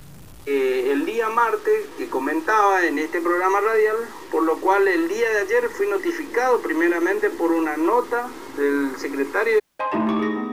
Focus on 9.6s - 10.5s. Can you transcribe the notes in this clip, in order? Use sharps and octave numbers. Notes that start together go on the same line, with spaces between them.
C5 D#5 G#5 A5 C6
A3 D#4 E4 G4 D#5 A5
D#4 E4 C#6 D6
G#4 A#6
B3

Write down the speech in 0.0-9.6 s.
Eh, el día martes que comentaba en este programa radial, por lo cual el día de ayer fui notificado primeramente por una nota del secretario